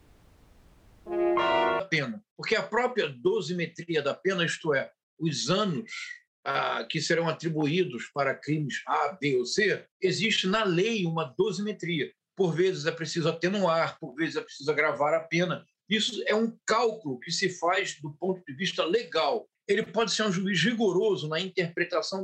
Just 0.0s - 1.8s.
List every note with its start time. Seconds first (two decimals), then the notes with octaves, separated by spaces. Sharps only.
1.06 F3 G#3 F4
1.37 F2 E3 F#4 A#4 D5 E5 C6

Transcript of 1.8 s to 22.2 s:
pena, porque a própria dosimetria da pena, isto é, os anos ah, que serão atribuídos para crimes A, B ou C, existe na lei uma dosimetria. Por vezes é preciso atenuar, por vezes é preciso agravar a pena. Isso é um cálculo que se faz do ponto de vista legal. Ele pode ser um juiz rigoroso na interpretação